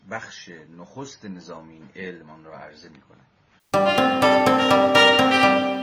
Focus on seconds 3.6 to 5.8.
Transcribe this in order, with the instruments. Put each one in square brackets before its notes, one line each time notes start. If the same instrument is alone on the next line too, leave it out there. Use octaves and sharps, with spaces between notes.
[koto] G3
[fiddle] F4
[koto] C4
[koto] G3 [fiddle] A4
[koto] C4
[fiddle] A#4
[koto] G3
[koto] G3 [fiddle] A#4
[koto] C4
[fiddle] G4
[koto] G3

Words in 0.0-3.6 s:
بخش نخست نظامی این علم آن را عرضه می‌کنه